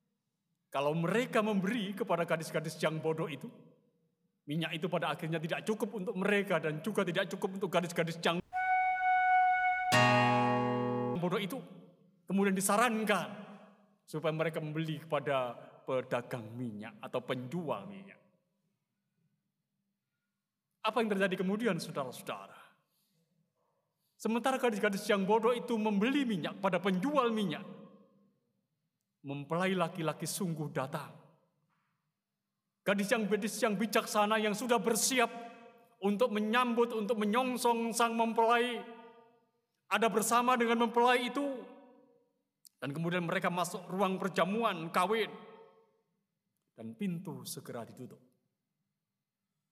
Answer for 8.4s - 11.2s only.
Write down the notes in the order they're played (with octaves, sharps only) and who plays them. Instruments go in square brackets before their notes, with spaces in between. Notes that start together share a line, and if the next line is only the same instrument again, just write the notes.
[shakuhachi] F#5
[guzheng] B2 G#3 A#5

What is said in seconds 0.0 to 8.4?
kalau mereka memberi kepada gadis-gadis yang bodoh itu, minyak itu pada akhirnya tidak cukup untuk mereka dan juga tidak cukup untuk gadis-gadis yang